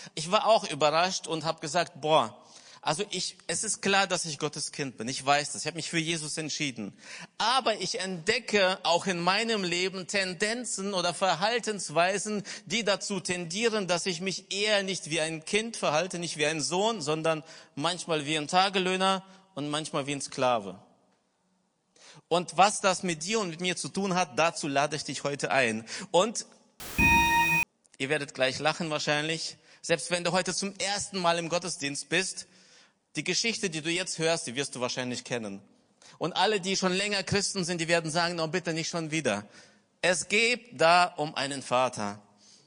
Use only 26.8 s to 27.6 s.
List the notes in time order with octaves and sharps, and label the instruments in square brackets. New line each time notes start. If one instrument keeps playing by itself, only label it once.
[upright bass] E3 [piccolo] A#5 [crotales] D#7